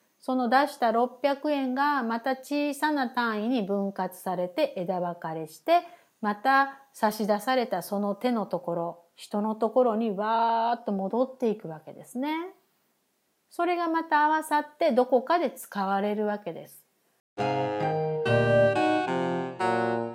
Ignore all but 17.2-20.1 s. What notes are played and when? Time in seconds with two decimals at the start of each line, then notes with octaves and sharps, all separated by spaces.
17.39 G#2 C3 F5 G#5
17.80 D#3 A#4 G5
18.26 D2 A#2 G4 D#5
18.75 D#4 F#4 G#5
19.07 C3 F3
19.60 A#2 F#3